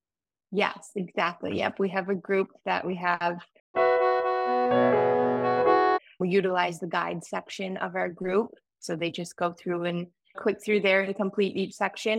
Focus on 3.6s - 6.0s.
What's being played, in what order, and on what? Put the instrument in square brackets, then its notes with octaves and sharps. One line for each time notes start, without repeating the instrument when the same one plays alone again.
[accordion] F#4 [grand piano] B4 E5
[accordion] F#4
F#4
B3
[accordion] B2 [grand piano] C#5
[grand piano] E5
[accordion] B3 [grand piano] G#4 C#5
[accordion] B2
F#4
[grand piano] B4
[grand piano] E4 G#4 [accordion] F#4